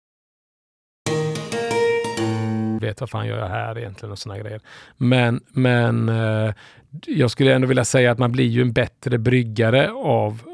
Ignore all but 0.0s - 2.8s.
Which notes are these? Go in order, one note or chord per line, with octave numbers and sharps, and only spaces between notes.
D#3
G#3
A#3
A#4
A#5
A2